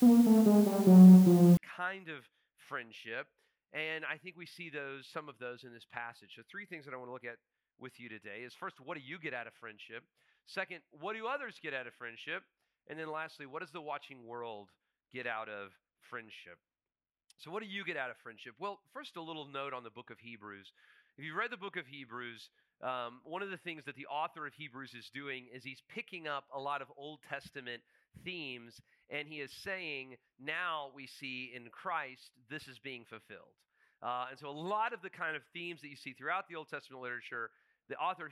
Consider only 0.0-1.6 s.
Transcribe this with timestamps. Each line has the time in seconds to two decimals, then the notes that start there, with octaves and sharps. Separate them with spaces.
0.02 B3
0.06 A#3
0.26 A3
0.46 G#3
0.66 G3
0.87 F#3
1.26 F3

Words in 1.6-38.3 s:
kind of friendship. And I think we see those, some of those in this passage. So, three things that I want to look at with you today is first, what do you get out of friendship? Second, what do others get out of friendship? And then lastly, what does the watching world get out of friendship? So, what do you get out of friendship? Well, first, a little note on the book of Hebrews. If you've read the book of Hebrews, um, one of the things that the author of Hebrews is doing is he's picking up a lot of Old Testament themes and he is saying, now we see in Christ this is being fulfilled. Uh, and so, a lot of the kind of themes that you see throughout the Old Testament literature, the author of